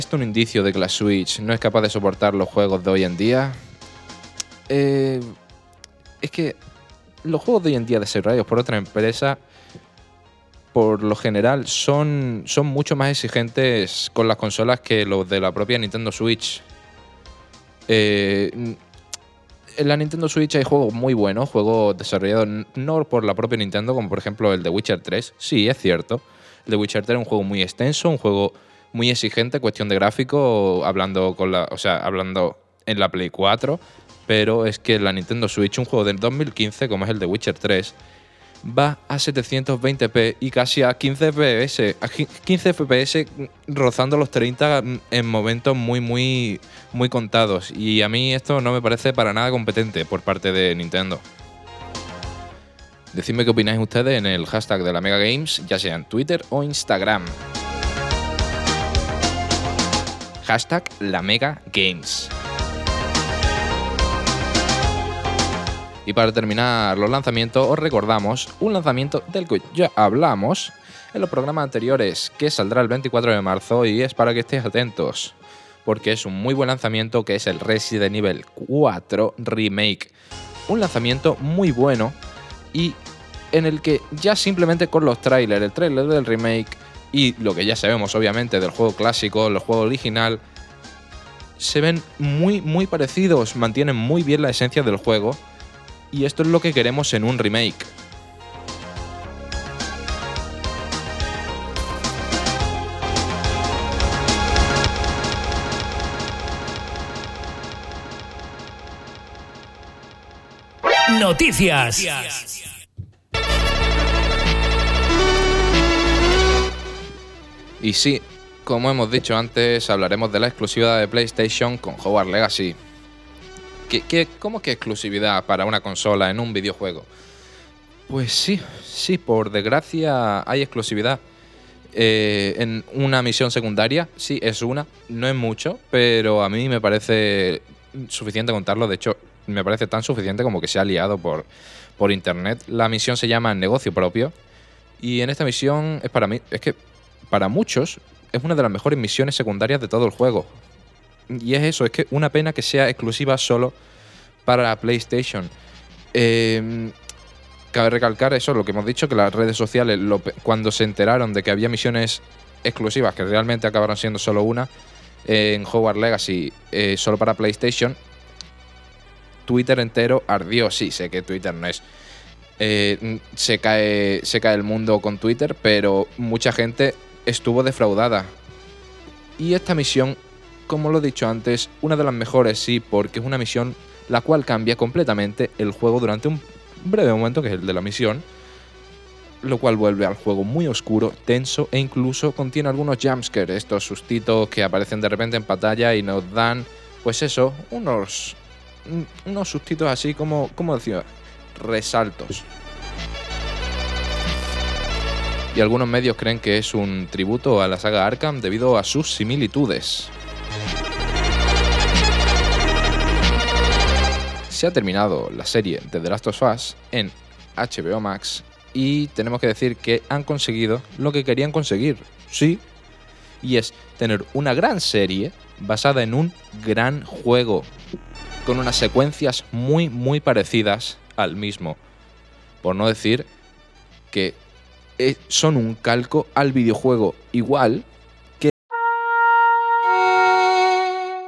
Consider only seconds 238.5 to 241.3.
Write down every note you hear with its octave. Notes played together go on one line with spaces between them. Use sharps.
A#4
F#4